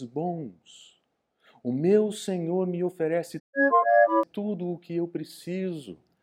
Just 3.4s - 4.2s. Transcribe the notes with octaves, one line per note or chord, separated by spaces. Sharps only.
C#4 C#5 G#6
A#4 F5 C6
D5 F5 G#6
E4 C#5 B5 D6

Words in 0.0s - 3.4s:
bons, O meu Senhor me oferece